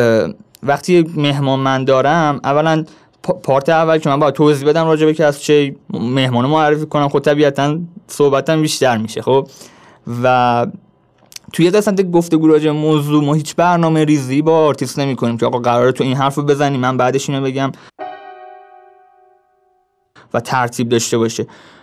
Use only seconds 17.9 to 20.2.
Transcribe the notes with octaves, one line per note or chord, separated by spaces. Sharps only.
F#4 G4 D#5 F#5 G5